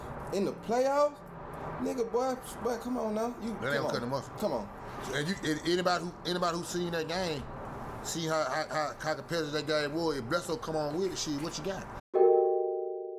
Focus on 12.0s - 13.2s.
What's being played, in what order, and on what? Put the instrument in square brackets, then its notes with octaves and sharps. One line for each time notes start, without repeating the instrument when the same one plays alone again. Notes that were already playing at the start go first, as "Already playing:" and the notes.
[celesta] F#4 G4 A4 A#4 D#5 G5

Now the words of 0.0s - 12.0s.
in the playoffs. Nigga, boy, boy, come on now. You ain't gonna cut the muscle. Come on. And you, anybody who anybody who seen that game, see how how, how, how competitive that game was. If Bledsoe come on with it, shit, what you got?